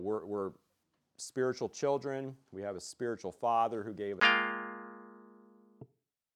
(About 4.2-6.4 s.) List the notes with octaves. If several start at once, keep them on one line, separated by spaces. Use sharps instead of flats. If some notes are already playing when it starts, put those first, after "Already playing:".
G#3 A#3 F4 F5 G5